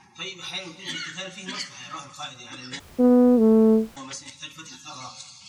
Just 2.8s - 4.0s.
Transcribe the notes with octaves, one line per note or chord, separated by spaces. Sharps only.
B3
A3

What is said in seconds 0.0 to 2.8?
طيب أحيانا يكون القتال فيه مصلحة يراه القائد يعني